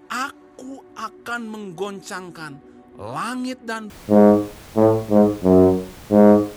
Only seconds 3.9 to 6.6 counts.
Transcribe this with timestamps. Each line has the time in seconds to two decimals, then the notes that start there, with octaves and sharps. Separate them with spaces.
4.09 G#2
4.76 A2
5.10 G#2
5.44 F#2
6.11 G#2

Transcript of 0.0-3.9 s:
aku akan menggoncangkan langit dan